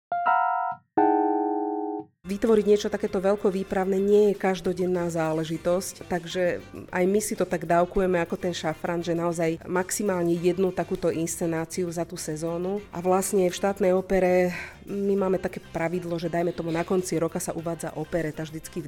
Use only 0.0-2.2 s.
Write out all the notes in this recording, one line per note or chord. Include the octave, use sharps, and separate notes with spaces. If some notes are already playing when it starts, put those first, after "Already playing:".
F5
F5 F#5 A#5 B5 E6 F6
D#4 E4 G#4 F#5 G5 A5